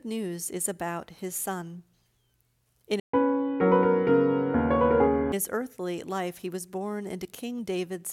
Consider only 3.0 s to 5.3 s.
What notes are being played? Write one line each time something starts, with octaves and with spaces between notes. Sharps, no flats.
C#4 B4
F#3 A#4
B4
A#4
C#3 A#4
D#2
C#5
B4
A#4
C#4 G#4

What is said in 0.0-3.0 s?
news is about his son. In